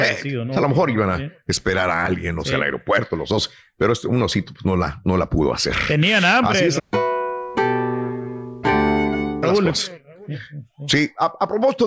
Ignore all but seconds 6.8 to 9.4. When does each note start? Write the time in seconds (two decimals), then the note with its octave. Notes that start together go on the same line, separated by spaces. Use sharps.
6.93 F#4 B4 E5
7.57 B2 G4 A4 D5
8.65 D2 D3 G4 D5 F#5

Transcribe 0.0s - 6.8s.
fallecido, ¿no? A lo mejor iban a esperar a alguien, o sea, al aeropuerto, los osos, pero este, un osito pues, no, la, no la pudo hacer. Tenían hambre, Así